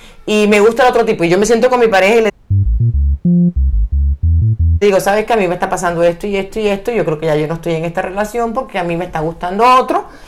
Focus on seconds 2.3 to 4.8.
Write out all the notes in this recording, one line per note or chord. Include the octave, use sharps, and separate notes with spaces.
G2
A1
A#2
C#2
F3
C2
G#1
C#2
E2
A2
E2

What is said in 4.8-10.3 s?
digo, ¿sabes que a mí me está pasando esto y esto y esto? Yo creo que ya yo no estoy en esta relación porque a mí me está gustando otro